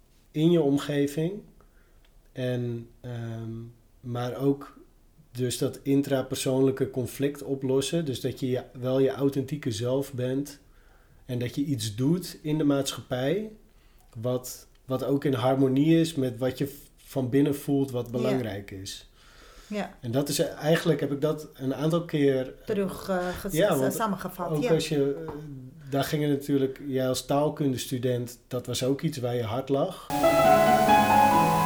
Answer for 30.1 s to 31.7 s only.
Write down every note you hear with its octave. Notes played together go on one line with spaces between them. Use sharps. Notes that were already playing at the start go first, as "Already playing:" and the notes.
Already playing: D3 C#4 G#5
E4 E5
E5
G#3 F#5
A3 F#5
G#2 G#5
C#4 A5
E3 B5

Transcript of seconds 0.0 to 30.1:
in je omgeving. En, ehm, maar ook dus dat intrapersoonlijke conflict oplossen. Dus dat je je- wel je authentieke zelf bent. En dat je iets doet in de maatschappij. Wat, wat ook in harmonie is met wat je van binnen voelt wat belangrijk is. Ja. En dat is eigenlijk, heb ik dat een aantal keer. terug eh, ges- Ja, want samengevat. Ook ja. als je, eh, daar gingen natuurlijk, jij als taalkundestudent, dat was ook iets waar je hart lag.